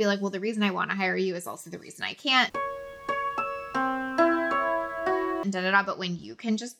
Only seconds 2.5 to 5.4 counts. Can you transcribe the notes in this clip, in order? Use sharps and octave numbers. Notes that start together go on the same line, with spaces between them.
C#5
C#5
E6
C4
E4
C#5
F#4